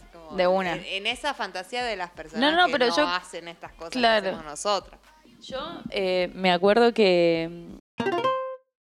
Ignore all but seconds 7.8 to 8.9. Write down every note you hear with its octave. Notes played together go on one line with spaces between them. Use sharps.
A#3
G4
F4
A#4
C5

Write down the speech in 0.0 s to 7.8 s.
Como De una. En, en esa fantasía de las personas No, no, que pero no yo- hacen estas cosas Claro. que hacemos nosotros. Yo eh, me acuerdo que